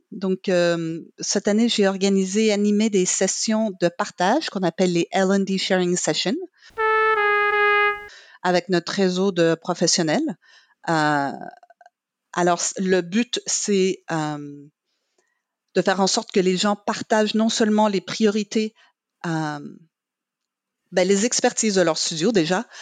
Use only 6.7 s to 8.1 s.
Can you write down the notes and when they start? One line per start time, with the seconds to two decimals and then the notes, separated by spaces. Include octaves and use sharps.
6.79 A4
7.16 G#4
7.52 G#4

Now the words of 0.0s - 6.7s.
Donc, cette année, j'ai organisé, animé des sessions de partage qu'on appelle les LND Sharing Sessions